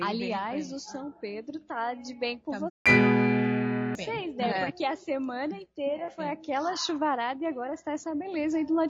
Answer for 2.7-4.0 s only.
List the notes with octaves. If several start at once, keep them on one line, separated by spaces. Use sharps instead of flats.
B2 G#3 B3 B6 D7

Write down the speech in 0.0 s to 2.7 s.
Aliás, o São Pedro tá de bem com Também.